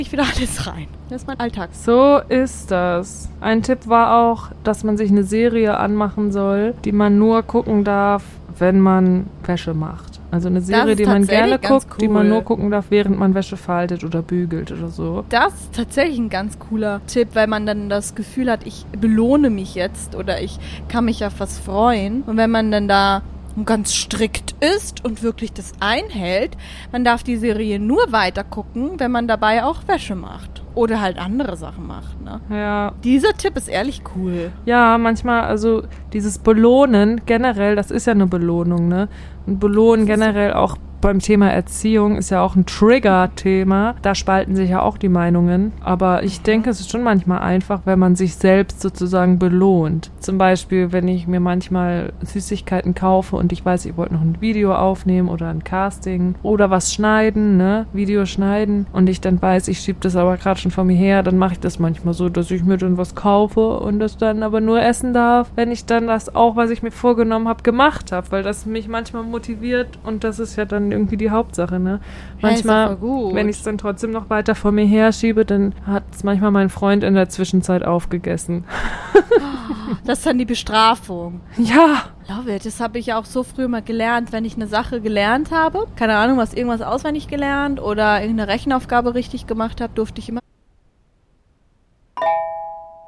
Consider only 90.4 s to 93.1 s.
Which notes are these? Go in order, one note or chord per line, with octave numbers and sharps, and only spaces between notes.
E5 G#5 B5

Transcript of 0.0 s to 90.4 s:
ich wieder alles rein. Das ist mein Alltag. So ist das. Ein Tipp war auch, dass man sich eine Serie anmachen soll, die man nur gucken darf, wenn man Wäsche macht. Also eine Serie, die man gerne guckt, die man cool. nur gucken darf, während man Wäsche faltet oder bügelt oder so. Das ist tatsächlich ein ganz cooler Tipp, weil man dann das Gefühl hat, ich belohne mich jetzt oder ich kann mich auf was freuen. Und wenn man dann da ganz strikt ist und wirklich das einhält, man darf die Serie nur weiter gucken, wenn man dabei auch Wäsche macht. Oder halt andere Sachen macht. Ne? Ja, Dieser Tipp ist ehrlich cool. Ja, manchmal, also dieses Belohnen generell, das ist ja eine Belohnung, ne? Und Belohnen generell auch beim Thema Erziehung ist ja auch ein Trigger-Thema. Da spalten sich ja auch die Meinungen. Aber ich denke, es ist schon manchmal einfach, wenn man sich selbst sozusagen belohnt. Zum Beispiel, wenn ich mir manchmal Süßigkeiten kaufe und ich weiß, ich wollte noch ein Video aufnehmen oder ein Casting oder was schneiden, ne? Video schneiden und ich dann weiß, ich schiebe das aber gerade schon vor mir her, dann mache ich das manchmal so, dass ich mir dann was kaufe und das dann aber nur essen darf, wenn ich dann das auch, was ich mir vorgenommen habe, gemacht habe, weil das mich manchmal motiviert und das ist ja dann irgendwie die Hauptsache, ne? Manchmal, wenn ich es dann trotzdem noch weiter vor mir her schiebe, dann hat es manchmal mein Freund in der Zwischenzeit aufgegessen. Das ist dann die Bestrafung. Ja, Love it. Das habe ich ja auch so früh mal gelernt, wenn ich eine Sache gelernt habe. Keine Ahnung, was irgendwas auswendig gelernt oder irgendeine Rechenaufgabe richtig gemacht habe, durfte ich immer